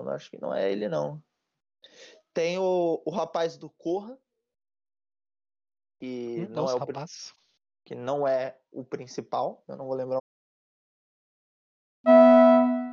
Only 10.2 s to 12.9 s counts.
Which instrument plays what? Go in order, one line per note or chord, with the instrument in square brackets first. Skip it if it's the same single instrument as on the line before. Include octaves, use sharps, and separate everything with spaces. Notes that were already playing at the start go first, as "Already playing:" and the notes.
[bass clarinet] B3 [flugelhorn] E5